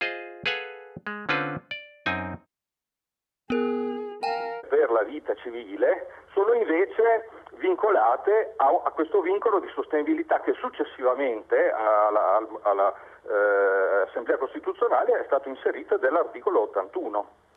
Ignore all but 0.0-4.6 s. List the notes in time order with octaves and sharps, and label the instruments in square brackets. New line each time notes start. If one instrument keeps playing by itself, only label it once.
[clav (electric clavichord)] F4 G#4 C5 D#5
G#4 A4 B4 F5 F#5 G#5
G#3
D3 C4 C#4 F4 B4 C5
D5
F#2 C4 D#4 G#5
[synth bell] B3 A#4 [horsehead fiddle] G#4
[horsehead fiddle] A#4 F5 [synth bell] G5 G#5